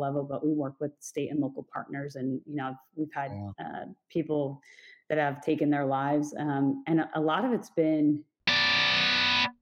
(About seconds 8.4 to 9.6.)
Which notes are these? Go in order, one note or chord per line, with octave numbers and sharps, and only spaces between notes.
B3 D5